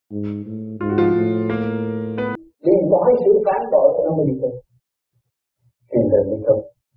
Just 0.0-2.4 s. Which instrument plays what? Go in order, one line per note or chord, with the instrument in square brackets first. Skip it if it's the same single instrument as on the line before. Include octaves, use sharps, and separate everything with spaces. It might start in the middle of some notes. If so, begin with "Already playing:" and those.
[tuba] G#2
A2
[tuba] G#2 [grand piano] F4
[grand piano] F#4
F3 F4
[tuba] A2
[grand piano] A#3 A#4
B3 B4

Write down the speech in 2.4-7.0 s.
bị mọi sự phản bội cho nó mới đi tu. Thì đời đi không